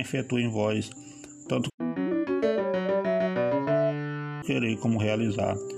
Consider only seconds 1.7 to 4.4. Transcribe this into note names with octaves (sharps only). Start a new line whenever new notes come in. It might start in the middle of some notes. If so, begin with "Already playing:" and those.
E3 B3
F#3 C#4
F#4
D4 E4
C#4 F#4
A3 D5
G3 D5
C#5
F#3
G3 D5
F#3 E5
F#3
B2 D5
C#3
D3 E5